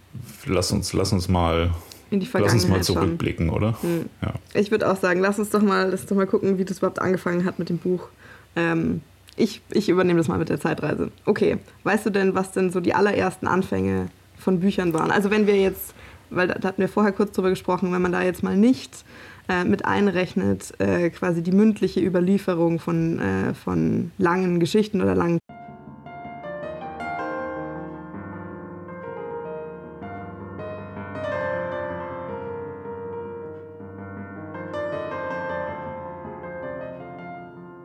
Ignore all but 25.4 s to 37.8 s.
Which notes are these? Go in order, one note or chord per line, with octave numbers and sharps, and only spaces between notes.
D2 F5
D2
D2
D2 F5
D2 F5
F3 D5
D#2 D#5
D#2 G5
D#2 F5
D#3 C5
D#2
D#3
F3
F3
G2
F3
G2
F3
F3 C5
D3 A#4
G#4
D#2 A#4
F3 D#5
F3
D#2
G2 F5
F3
G2
D3 D#5
G2
G2
C3 D#5
D5
F2 C5
D5
F3
F2 D5
F2
C5
C3
G2 A#4
D3
D3
G2 A#4
F3
A#4
G2
D#3
D#3
G2
G2
G2
D#3
F3 C5
F2 D5
D3 D#5
F2 C5
F2 C5
F2 D5
D2 C5
D2
F3
D2 G#4
F3 C5
C3 D5
F3 D#5
D3 F5
F3 F5
F3
F3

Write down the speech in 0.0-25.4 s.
lass uns, lass uns mal, in die lass uns mal schauen. zurückblicken, oder? Hm. Ja. Ich würde auch sagen, lass uns doch mal, lass doch mal gucken, wie das überhaupt angefangen hat mit dem Buch. Ähm, ich, ich übernehme das mal mit der Zeitreise. Okay, weißt du denn, was denn so die allerersten Anfänge von Büchern waren? Also wenn wir jetzt, weil da, da hatten wir vorher kurz drüber gesprochen, wenn man da jetzt mal nicht äh, mit einrechnet, äh, quasi die mündliche Überlieferung von, äh, von langen Geschichten oder langen